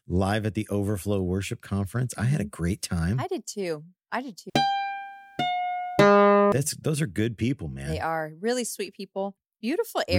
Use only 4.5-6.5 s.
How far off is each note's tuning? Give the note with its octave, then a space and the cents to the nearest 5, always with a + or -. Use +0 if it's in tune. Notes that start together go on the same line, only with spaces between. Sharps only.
G5 +20
F#5 -45
G#3 -40